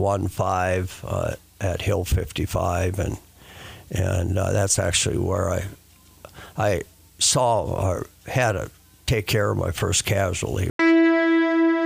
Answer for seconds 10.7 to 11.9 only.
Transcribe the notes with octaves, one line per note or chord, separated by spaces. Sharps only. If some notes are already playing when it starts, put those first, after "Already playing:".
E4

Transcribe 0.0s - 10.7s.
one five uh, at Hill 55, and and uh, that's actually where I I saw or had to take care of my first casualty